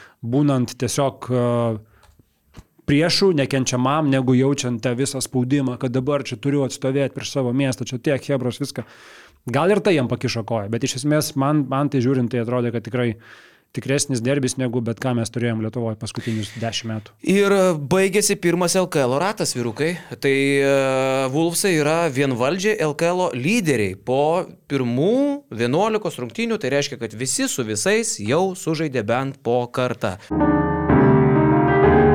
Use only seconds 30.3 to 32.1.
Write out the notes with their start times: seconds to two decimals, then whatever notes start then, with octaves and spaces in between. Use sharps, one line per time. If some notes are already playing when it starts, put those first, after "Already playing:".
Already playing: D#2 D3 F3 G#3 D#4
30.40 D4
30.89 D2 C3 G3
31.35 D#4
31.52 F4
31.68 G4
31.83 D#2 D3 G#3 G#4